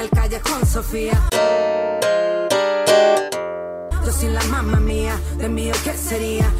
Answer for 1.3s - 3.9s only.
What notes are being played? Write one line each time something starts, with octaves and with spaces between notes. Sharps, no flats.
F#2 A3 A#3 D#4
F3 G#3 F4
G3 D4 G#4 A#4
E3 G#3 D4 F#4 G4
D3
F2